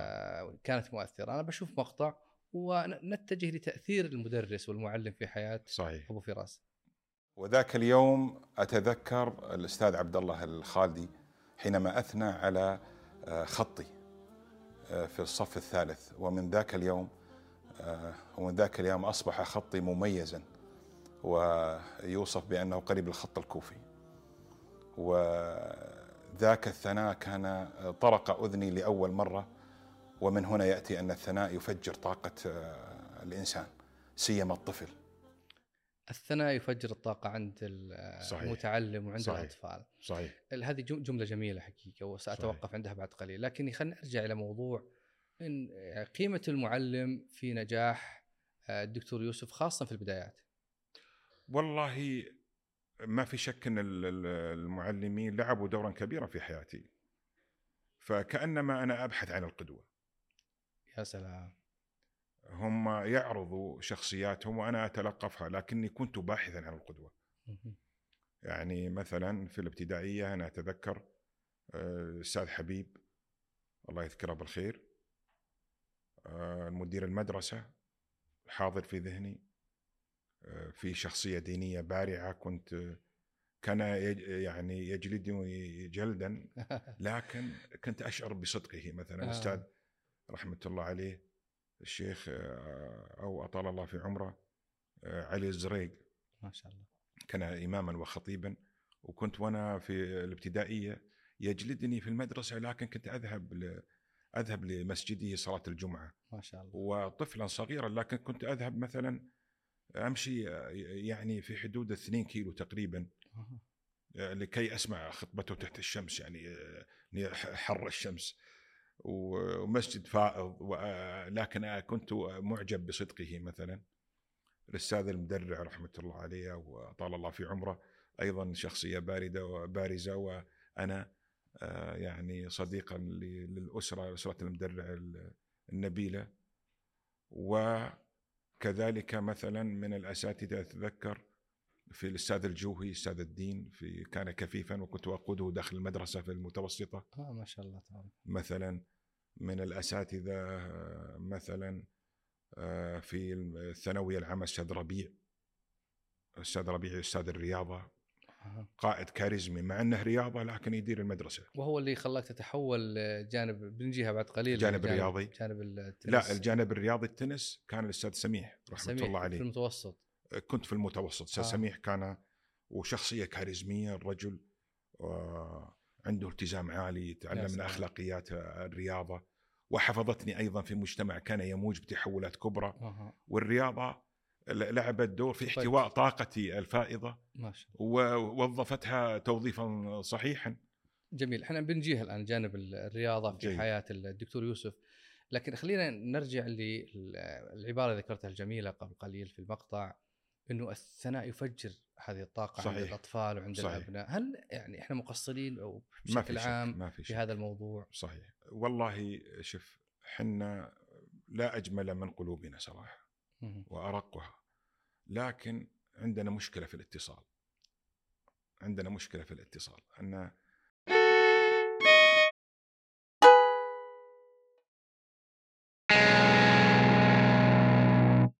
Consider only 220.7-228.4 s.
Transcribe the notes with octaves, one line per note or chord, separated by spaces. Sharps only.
F#4 A4
D#5 C#6
G#4 B4
B1 G#3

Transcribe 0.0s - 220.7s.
آه، كانت مؤثرة. أنا بشوف مقطع ونتجه لتأثير المدرس والمعلم في حياة صحيح. أبو فراس. وذاك اليوم أتذكر الأستاذ عبد الله الخالدي حينما أثنى على آه، خطي. في الصف الثالث ومن ذاك اليوم ومن ذاك اليوم أصبح خطي مميزا ويوصف بأنه قريب الخط الكوفي وذاك الثناء كان طرق أذني لأول مرة ومن هنا يأتي أن الثناء يفجر طاقة آه، الإنسان سيما الطفل. الثناء يفجر الطاقة عند المتعلم وعند صحيح. الأطفال. صحيح. هذه جملة جميلة حقيقة وسأتوقف صحيح. عندها بعد قليل. لكن خلينا نرجع إلى موضوع إن قيمة المعلم في نجاح آه، الدكتور يوسف خاصة في البدايات. والله ما في شك إن المعلمين لعبوا دورا كبيرا في حياتي. فكأنما أنا أبحث عن القدوة. يا سلام. هم يعرضوا شخصياتهم وأنا أتلقفها لكني كنت باحثا عن القدوة. يعني مثلا في الابتدائية أنا أتذكر آه، الاستاذ حبيب الله يذكره بالخير آه، المدير المدرسة حاضر في ذهني في شخصية دينية بارعة كنت كان يعني يجلدني جلدا لكن كنت أشعر بصدقه. مثلا الاستاذ آه. رحمة الله عليه الشيخ آه، أو أطال الله في عمره آه، علي الزريق. ما شاء الله. كان إماما وخطيبا. وكنت وأنا في الابتدائية يجلدني في المدرسة لكن كنت أذهب ل... أذهب لمسجده صلاة الجمعة. ما شاء الله. وطفلا صغيرا لكن كنت أذهب مثلا أمشي يعني في حدود 2 كيلو تقريبا لكي أسمع خطبته تحت الشمس يعني حر الشمس. ومسجد فائض لكن كنت معجب بصدقه مثلا. الأستاذ المدرع رحمة الله عليه وطال الله في عمره أيضا شخصية باردة وبارزة وأنا يعني صديقا للأسرة أسرة المدرع النبيلة. و كذلك مثلا من الأساتذة أتذكر في الأستاذ الجوهي أستاذ الدين في كان كفيفا وكنت أقوده داخل المدرسة في المتوسطة. آه ما شاء الله تعالى مثلا من الأساتذة مثلا آه، في الثانوية العامة أستاذ ربيع أستاذ ربيع أستاذ الرياضة قائد كاريزمي. مع أنه رياضة لكن يدير المدرسة. وهو اللي خلاك تتحول جانب بنجيها بعد قليل الجانب الرياضي جانب التنس. لا الجانب الرياضي التنس كان الأستاذ سميح رحمة سميح الله عليه. في المتوسط. كنت في المتوسط أستاذ آه. سميح كان وشخصية كاريزمية الرجل عنده التزام عالي يتعلم من اخلاقيات الرياضة وحفظتني أيضا في مجتمع كان يموج بتحولات كبرى آه. والرياضة لعبت دور في طيب. احتواء طاقتي الفائضة ما شاء الله ووظفتها توظيفا صحيحا جميل إحنا بنجيها الآن جانب الرياضة في جيد. حياة الدكتور يوسف لكن خلينا نرجع للعباره اللي ذكرتها الجميلة قبل قليل في المقطع إنه الثناء يفجر هذه الطاقة عند صحيح. الأطفال وعند صحيح. الأبناء، هل يعني إحنا مقصرين أو ما بشكل في شك عام ما في في هذا الموضوع؟ صحيح والله شوف حنا لا أجمل من قلوبنا صراحة. وأرقها لكن عندنا مشكلة في الاتصال عندنا مشكلة في الاتصال أن